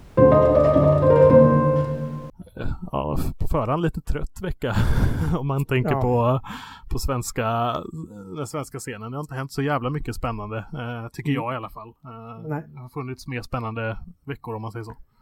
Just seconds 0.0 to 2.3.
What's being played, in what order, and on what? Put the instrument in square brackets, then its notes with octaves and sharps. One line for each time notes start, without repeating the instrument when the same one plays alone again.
[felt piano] D2 D3 C5
D#5
D#5
D5
D#5
F#2 D3 D5
D#5
D5
C5
A#4
C5
D#2 D3 C5